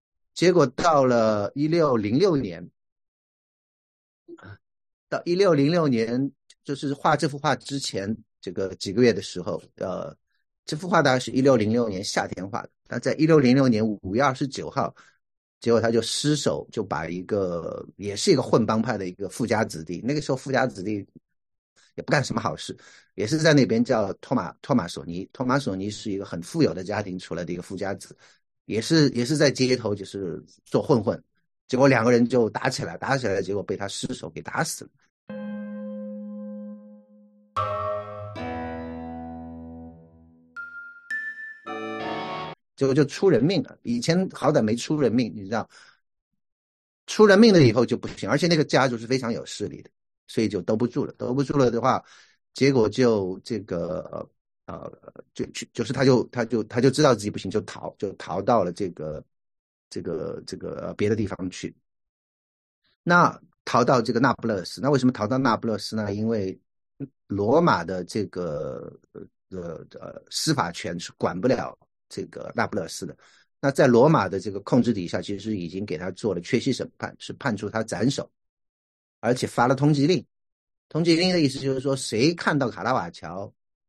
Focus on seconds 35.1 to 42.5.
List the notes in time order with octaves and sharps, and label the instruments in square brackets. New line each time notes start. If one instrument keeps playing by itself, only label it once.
[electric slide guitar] G#3 C5
[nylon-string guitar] G#2 C5 D#5 [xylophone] C#6 D6 E6
[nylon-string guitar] E2 B3 E4
[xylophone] F6
A6
[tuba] A2 [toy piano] C#4 A4 E6 [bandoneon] D5 D#6
[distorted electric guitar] D#2 C#5 [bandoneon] C3 F#3 C#6 [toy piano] D#4 E5 F5